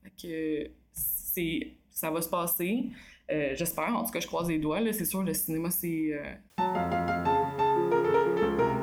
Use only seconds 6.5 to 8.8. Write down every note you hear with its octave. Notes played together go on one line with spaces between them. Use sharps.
F#3 A5
F2 F5
F2 F5
F2 F5
C#3 A5
C#3
C#3 A5
F3
C#3 A#4
C#3 A4
A#4
F3
A4
C#2
C3 A#4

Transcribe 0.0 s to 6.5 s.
que c'est, ça va se passer. Euh, j'espère, en tout cas, je croise les doigts. C'est sûr, le cinéma, c'est, euh,